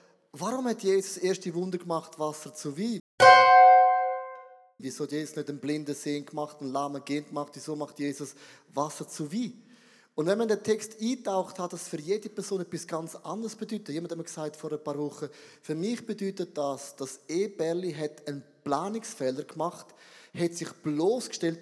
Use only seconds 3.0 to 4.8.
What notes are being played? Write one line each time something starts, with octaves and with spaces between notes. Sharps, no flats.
C5 F#5